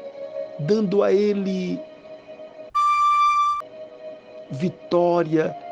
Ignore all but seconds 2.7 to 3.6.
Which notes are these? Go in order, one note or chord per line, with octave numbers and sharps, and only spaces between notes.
D6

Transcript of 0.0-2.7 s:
dando a Ele